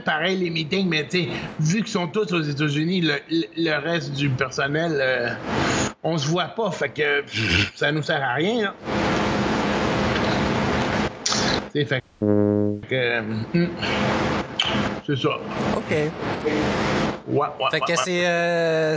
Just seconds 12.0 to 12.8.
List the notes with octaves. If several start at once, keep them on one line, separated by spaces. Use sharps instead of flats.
G#2